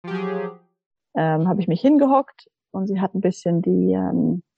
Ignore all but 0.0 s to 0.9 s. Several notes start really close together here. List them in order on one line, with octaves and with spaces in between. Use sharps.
F3 G4 F#3 G#4